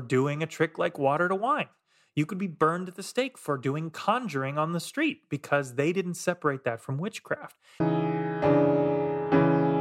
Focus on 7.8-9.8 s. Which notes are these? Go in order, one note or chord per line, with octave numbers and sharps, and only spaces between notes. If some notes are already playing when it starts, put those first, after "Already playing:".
Already playing: C#3 E3 D#4
C#3 E3 D4
C#3 E3 C#4